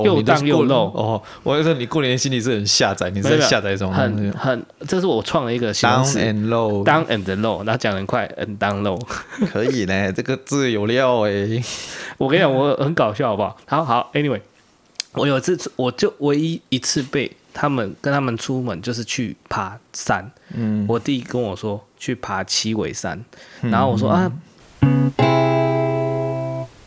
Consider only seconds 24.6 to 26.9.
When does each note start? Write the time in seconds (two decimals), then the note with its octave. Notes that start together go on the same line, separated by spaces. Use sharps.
24.83 C#3 B3
25.19 C3 E4 G#4